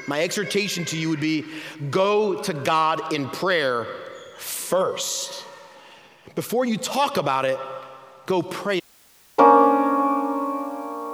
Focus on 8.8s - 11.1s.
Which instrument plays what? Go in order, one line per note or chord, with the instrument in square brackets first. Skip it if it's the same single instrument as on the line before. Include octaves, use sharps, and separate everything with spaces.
[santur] A#3 C#4 D4 C5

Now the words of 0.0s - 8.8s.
my exhortation to you would be go to God in prayer first. Before you talk about it, go pray